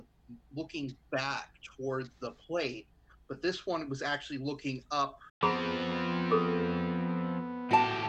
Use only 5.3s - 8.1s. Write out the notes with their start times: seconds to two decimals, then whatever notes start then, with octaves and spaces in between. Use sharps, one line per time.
5.43 F3 B3 C4 G#4 A#5 B5
6.31 G#4 A4
7.71 A2 F#4 G4 A5